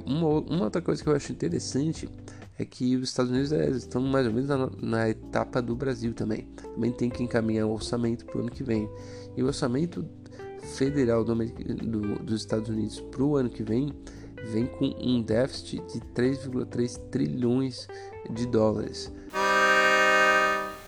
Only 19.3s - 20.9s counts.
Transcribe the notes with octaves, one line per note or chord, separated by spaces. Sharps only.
G3 C4 D#4